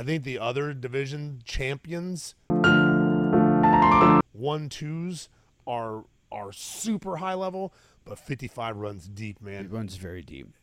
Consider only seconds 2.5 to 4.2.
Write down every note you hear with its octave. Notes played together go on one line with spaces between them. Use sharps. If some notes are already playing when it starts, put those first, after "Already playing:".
Already playing: D3 F3 A3
D3 F3 A3 F6
D3 F3 A3
A5
A#5
C6
D6
D3 F3 A3 E6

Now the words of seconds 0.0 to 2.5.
I think the other division champions,